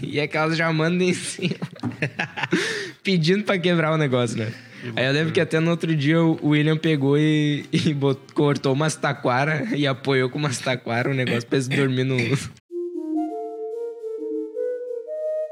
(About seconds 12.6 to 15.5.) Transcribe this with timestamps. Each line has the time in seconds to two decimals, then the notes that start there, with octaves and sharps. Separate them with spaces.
12.71 F4
12.94 D#4
13.16 F5
13.30 A4
13.72 A#4
14.01 A4
14.19 D#4
14.33 A4
14.55 B4
14.88 A#4
15.07 D#5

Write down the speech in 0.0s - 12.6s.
E aquelas já mandam em cima. Pedindo pra quebrar o negócio, né? Aí eu lembro que até no outro dia o William pegou e, e bot- cortou umas taquara e apoiou com umas taquara o negócio pra eles dormir no,